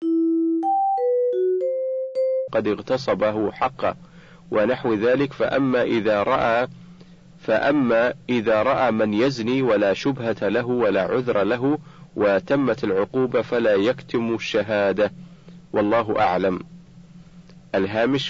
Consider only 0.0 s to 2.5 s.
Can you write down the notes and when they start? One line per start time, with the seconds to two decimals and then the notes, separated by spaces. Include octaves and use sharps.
0.02 E4
0.63 G5
0.98 B4
1.33 F#4
1.61 C5
2.15 C5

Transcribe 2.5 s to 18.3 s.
قد اغتصبه حقه ونحو ذلك. فأما إذا رأى فأما إذا رأى من يزني ولا شبهة له ولا عذر له وتمت العقوبة فلا يكتم الشهادة والله أعلم. الهامش